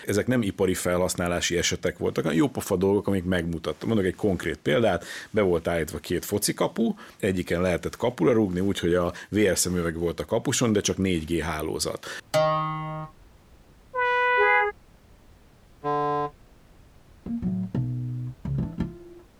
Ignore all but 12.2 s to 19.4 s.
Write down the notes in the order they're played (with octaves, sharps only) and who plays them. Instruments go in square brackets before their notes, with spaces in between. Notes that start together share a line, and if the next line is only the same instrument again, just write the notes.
[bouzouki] D#3
[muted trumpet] B4
[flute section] G#4
[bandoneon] D3
[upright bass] A#3
A2 F#3
B1
C#2
E3 D4
E4 F4